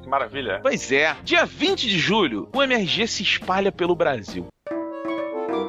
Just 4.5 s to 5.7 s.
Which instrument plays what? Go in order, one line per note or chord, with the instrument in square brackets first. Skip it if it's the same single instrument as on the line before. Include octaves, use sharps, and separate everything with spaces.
[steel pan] E4 D5
[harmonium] C#5
[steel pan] E4 C#6
D5
[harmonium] C4 F4 A4
[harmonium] G2 A#4 F5 [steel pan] E4 F#4 D6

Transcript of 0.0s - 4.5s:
Que maravilha. Pois é, dia 20 de julho, o MRG se espalha pelo Brasil.